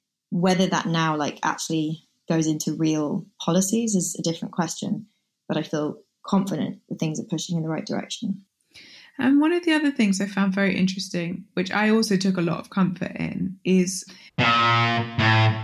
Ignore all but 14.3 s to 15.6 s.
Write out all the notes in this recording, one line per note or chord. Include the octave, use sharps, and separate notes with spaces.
B2
A#2
A2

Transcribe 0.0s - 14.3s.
Whether that now like actually goes into real policies is a different question, but I feel confident that things are pushing in the right direction. And one of the other things I found very interesting, which I also took a lot of comfort in, is